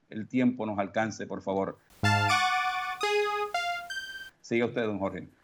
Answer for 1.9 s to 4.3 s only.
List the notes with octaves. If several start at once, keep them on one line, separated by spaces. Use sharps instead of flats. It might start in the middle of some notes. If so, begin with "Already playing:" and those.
G#2 F5 A5 F6
F#5 C#6 D6 A6 D7 D#7
G#4 D#6
F5
G6